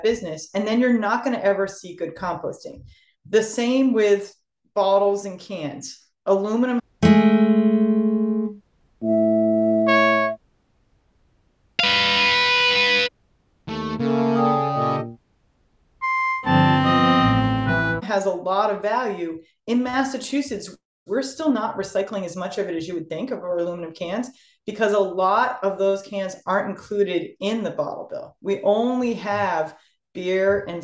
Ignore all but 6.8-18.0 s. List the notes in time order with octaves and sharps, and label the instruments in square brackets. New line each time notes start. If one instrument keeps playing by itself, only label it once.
[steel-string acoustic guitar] G#3 A3
[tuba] A2 [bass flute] E5
[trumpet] C#5
[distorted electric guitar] B4 F5
[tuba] D#2 [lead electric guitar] A3
[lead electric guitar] C#3 [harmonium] A3 A4 [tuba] A#3
[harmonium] G#4 A4 [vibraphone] D5 G5 D#6
[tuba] A#2 [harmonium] G4 A4 D#5
[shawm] C6
[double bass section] G2 D3 F3 [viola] C4 [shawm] A5
[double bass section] F3 B3 [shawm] D#5
[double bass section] A1
[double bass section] E3 [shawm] B4